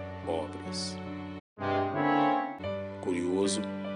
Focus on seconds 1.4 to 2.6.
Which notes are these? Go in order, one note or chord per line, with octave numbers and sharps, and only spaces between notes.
G2 C3 G#3
D3 A#3 C4 C#4 E4 C#5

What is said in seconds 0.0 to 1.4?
obras.